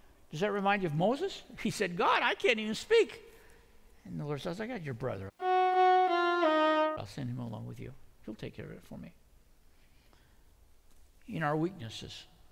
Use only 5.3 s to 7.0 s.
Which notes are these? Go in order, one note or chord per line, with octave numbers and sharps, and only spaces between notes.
F#4
F#4
F4
D#4